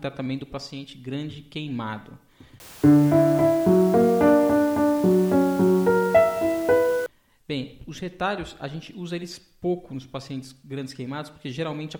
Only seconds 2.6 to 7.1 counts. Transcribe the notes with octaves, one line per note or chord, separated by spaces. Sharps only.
D3
E4
E4
F#3
A#3
D4
D4
D4
F#3
C#4
F#3
A#4
E5
E4
B4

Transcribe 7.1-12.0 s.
Bem, os retalhos a gente usa eles pouco nos pacientes grandes queimados, porque geralmente a